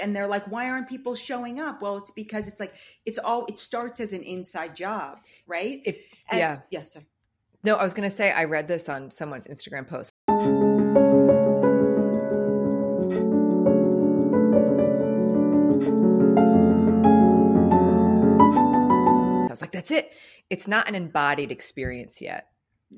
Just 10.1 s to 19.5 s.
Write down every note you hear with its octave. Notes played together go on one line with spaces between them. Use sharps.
G#3 A5
C#3
G#3
G#3
C#4 C#5
C#3
C#3 C#5
G#3
C#4 B4
C#3
G#3
G#3
G#3
C#3
C#3
C#4
F#3
A3
D4
F#3
C#3 C#5
F#3
D4
C#3
A3 B4
C#3 D5
C#5
C#3
D5
C#3
A3
F#3
D4
D4
C#3
A3
F#3
C#3
A3 F5
F2
A3
A3
C#3 G#5
F#3
C#3
F2
F#3 A5
A3
F#3
C#3
D4 B5
B3 A5
B3 A5
F#3 B5
B3 A5
F#3